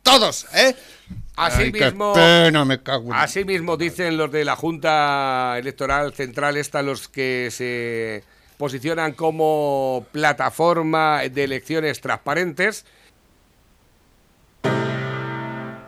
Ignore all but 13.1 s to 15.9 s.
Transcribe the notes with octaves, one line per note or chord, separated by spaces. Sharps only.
A2 C3 G3 G4 D#5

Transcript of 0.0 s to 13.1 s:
Todos, ¿eh? Así Ay, qué mismo- pena, me cago en- Asimismo dicen los de la Junta Electoral Central, esta los que se posicionan como plataforma de elecciones transparentes.